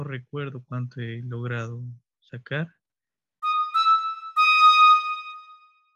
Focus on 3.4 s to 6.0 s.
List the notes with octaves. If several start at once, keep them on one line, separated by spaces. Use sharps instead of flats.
D#6
E6
D#6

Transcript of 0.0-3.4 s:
recuerdo cuánto he logrado sacar.